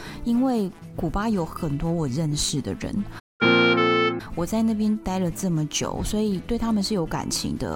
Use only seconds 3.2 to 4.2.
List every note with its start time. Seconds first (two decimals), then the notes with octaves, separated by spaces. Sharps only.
3.41 A#2 F3 C4 A#4
3.76 A4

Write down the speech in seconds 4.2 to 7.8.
我在那边待了这么久，所以对他们是有感情的。